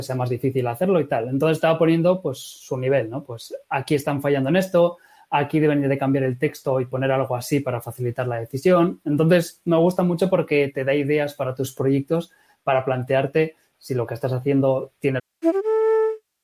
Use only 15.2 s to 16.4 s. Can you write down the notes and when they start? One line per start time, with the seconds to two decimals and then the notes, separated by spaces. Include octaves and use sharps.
15.43 E4
15.53 G4
15.63 A4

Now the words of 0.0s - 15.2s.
sea más difícil hacerlo y tal. Entonces estaba poniendo pues su nivel, ¿no? Pues aquí están fallando en esto, aquí deben de cambiar el texto y poner algo así para facilitar la decisión. Entonces me gusta mucho porque te da ideas para tus proyectos, para plantearte si lo que estás haciendo tiene